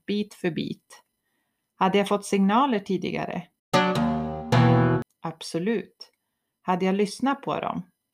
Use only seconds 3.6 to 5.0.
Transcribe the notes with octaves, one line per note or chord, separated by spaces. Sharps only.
F#3 D4
D#2
D#2 B2 E3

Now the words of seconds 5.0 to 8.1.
Absolut. Hade jag lyssnat på dem?